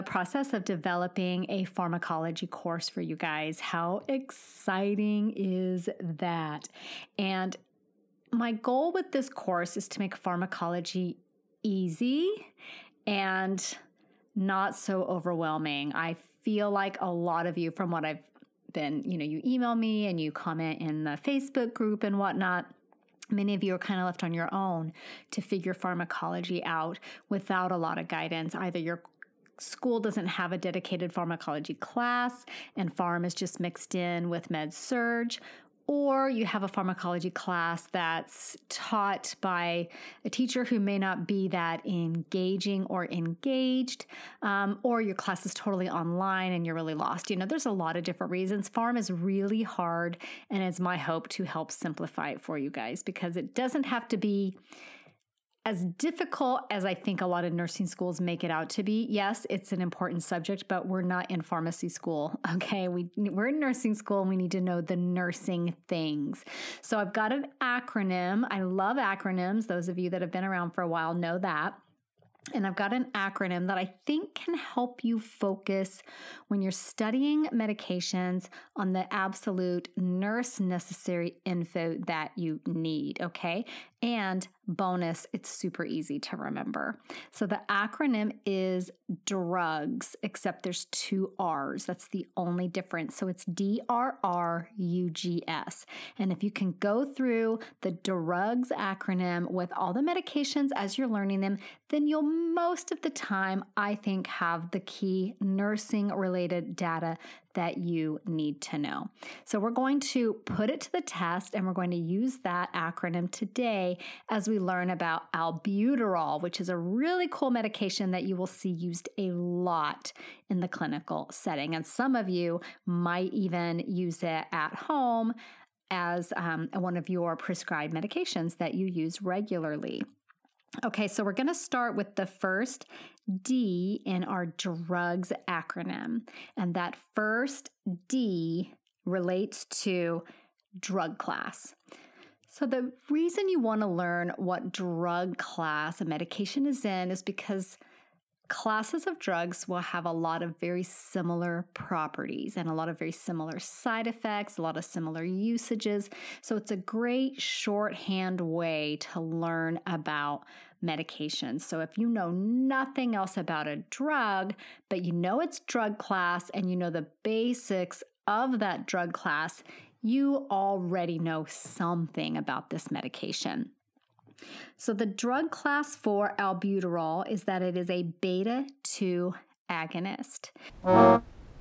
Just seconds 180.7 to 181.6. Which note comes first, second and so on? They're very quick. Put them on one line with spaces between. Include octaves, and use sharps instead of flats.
F#3 A2 A#3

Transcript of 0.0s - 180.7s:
process of developing a pharmacology course for you guys. How exciting is that? And my goal with this course is to make pharmacology easy and not so overwhelming. I feel like a lot of you, from what I've been, you know, you email me and you comment in the Facebook group and whatnot. Many of you are kind of left on your own to figure pharmacology out without a lot of guidance. Either your school doesn't have a dedicated pharmacology class and pharm is just mixed in with med surg or you have a pharmacology class that's taught by a teacher who may not be that engaging or engaged, um, or your class is totally online and you're really lost. You know, there's a lot of different reasons. Pharm is really hard, and it's my hope to help simplify it for you guys because it doesn't have to be as difficult as I think a lot of nursing schools make it out to be. Yes, it's an important subject, but we're not in pharmacy school. Okay. We, we're in nursing school and we need to know the nursing things. So I've got an acronym. I love acronyms. Those of you that have been around for a while know that. And I've got an acronym that I think can help you focus when you're studying medications on the absolute nurse necessary info that you need. Okay. And bonus, it's super easy to remember. So the acronym is drugs, except there's two R's. That's the only difference. So it's D R R U G S. And if you can go through the drugs acronym with all the medications as you're learning them, then you'll most of the time, I think, have the key nursing related data that you need to know. So we're going to put it to the test and we're going to use that acronym today as we learn about albuterol, which is a really cool medication that you will see used a lot in the clinical setting. And some of you might even use it at home as um, one of your prescribed medications that you use regularly. Okay, so we're going to start with the first D in our drugs acronym. And that first D relates to drug class. So, the reason you want to learn what drug class a medication is in is because classes of drugs will have a lot of very similar properties and a lot of very similar side effects, a lot of similar usages. So it's a great shorthand way to learn about medications. So if you know nothing else about a drug, but you know its drug class and you know the basics of that drug class, you already know something about this medication. So, the drug class for albuterol is that it is a beta 2 agonist.